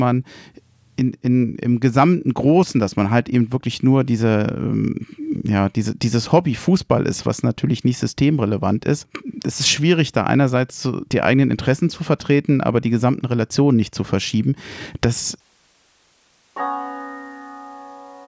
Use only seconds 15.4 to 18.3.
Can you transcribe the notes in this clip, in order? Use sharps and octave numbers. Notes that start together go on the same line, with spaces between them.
B3 C#4 A#5 C#6